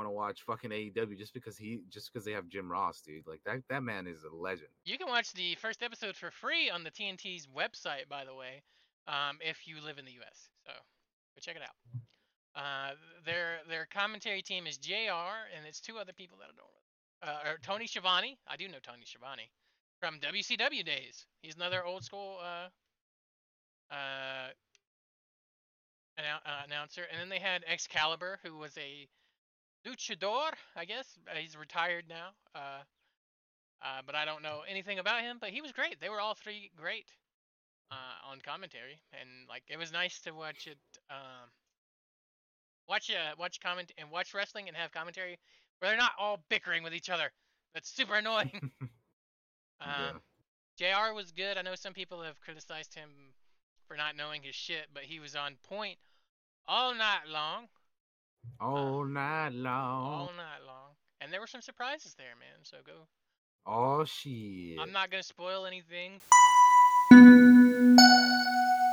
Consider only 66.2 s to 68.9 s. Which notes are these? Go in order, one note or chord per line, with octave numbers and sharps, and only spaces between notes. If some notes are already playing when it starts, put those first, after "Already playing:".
B5
B3
F#5